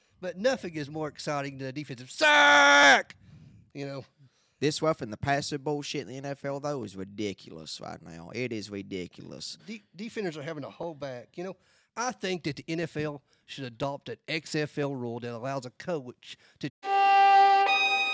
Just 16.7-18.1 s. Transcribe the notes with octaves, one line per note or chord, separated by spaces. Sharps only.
G4
D#6